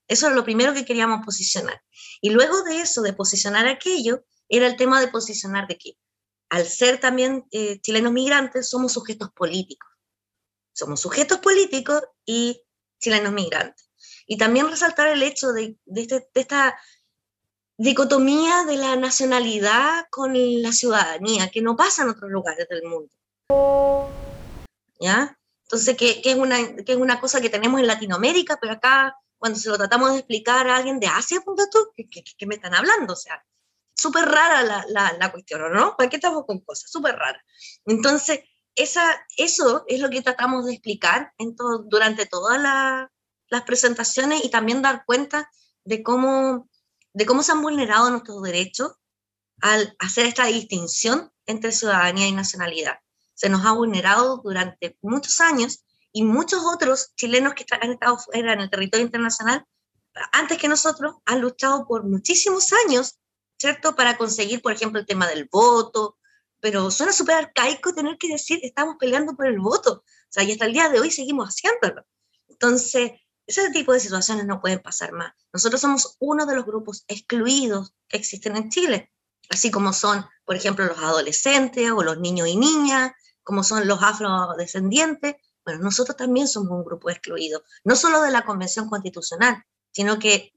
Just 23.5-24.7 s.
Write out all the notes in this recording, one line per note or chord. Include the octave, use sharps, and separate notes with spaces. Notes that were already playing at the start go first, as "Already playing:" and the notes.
Already playing: C#4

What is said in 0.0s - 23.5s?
Eso es lo primero que queríamos posicionar. Y luego de eso, de posicionar aquello, era el tema de posicionar de qué? al ser también eh, chilenos migrantes, somos sujetos políticos. Somos sujetos políticos y chilenos migrantes. Y también resaltar el hecho de, este, esta dicotomía de la nacionalidad con la ciudadanía, que no pasa en otros lugares del mundo.